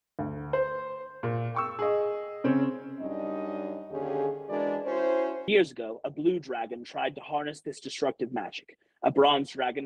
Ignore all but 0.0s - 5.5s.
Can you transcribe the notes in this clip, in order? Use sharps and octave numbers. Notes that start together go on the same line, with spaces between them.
D2
C5
A#2
G5 C#6 E6
G#4 D#5
C#3 C4 C#4
F#2 G3 D4 D#4 D#5
D#2 D3 C#4 G4 G#4
E3 G#3 D4 F#4 A#4 D5
C#4 E4 F#4 C5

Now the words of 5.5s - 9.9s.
years ago, a blue dragon tried to harness this destructive magic. A bronze dragon